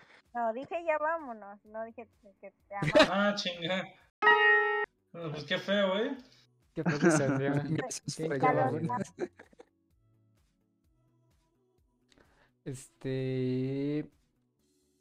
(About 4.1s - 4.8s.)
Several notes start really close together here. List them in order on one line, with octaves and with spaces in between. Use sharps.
G#4 A#5 A4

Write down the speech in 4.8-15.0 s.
Bueno, pues qué feo, ¿eh? Qué Qué por cabrón. ayudarme. Este.